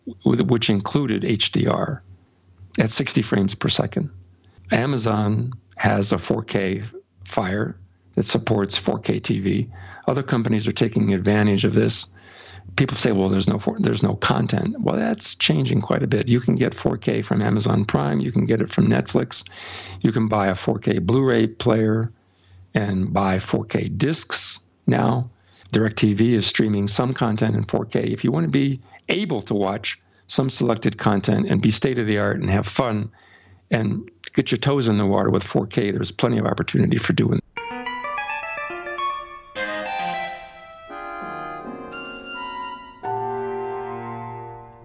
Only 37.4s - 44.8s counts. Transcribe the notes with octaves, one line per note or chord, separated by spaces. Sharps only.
A#4
B3
B5
D5
G#5
A5
E5
D5
F4
D5
C#6
D5
G#2 C5
D#5
G5 A5
F3
E5
E5
D4 F4 G#4 G5 F#6
D#2 F#3 F6
F#2 A#3 C4 C5
D6 F6
A#5 B5
A#2 G4 F#5 A5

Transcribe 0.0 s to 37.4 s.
which included HDR at 60 frames per second. Amazon has a 4K Fire that supports 4K TV. Other companies are taking advantage of this. People say, "Well, there's no there's no content." Well, that's changing quite a bit. You can get 4K from Amazon Prime. You can get it from Netflix. You can buy a 4K Blu-ray player and buy 4K discs now. DirecTV is streaming some content in 4K. If you want to be able to watch some selected content and be state of the art and have fun and get your toes in the water with 4K, there's plenty of opportunity for doing